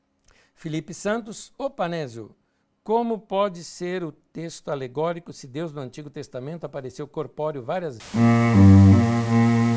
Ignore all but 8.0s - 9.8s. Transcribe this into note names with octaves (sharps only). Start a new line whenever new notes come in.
A#2
G2
A#2
A#2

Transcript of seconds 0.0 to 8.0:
Felipe Santos, opa, Nésio, como pode ser o texto alegórico se Deus no Antigo Testamento apareceu corpóreo várias